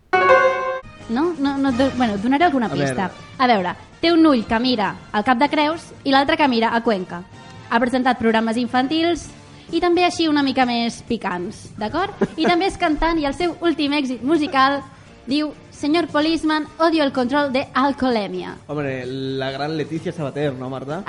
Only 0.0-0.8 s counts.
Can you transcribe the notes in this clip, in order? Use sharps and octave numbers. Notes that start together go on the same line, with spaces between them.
F#4
C#5
C5